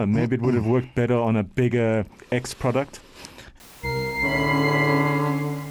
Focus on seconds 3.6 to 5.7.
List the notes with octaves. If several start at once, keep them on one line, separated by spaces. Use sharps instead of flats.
C2 A#4 C7
E2 A2 D3 C#4 B5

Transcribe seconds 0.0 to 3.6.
Maybe it would have worked better on a bigger X product.